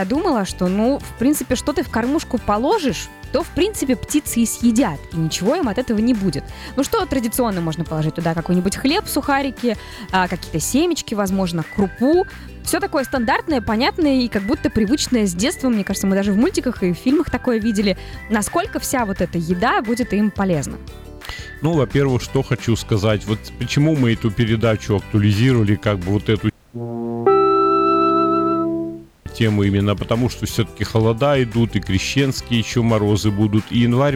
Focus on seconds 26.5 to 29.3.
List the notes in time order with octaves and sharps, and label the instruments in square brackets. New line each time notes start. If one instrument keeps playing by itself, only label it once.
[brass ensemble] A#2
[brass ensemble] C#2 E4 [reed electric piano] G4 [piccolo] E6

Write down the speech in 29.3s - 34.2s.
тему именно, потому что все-таки холода идут, и крещенские еще морозы будут. И январь,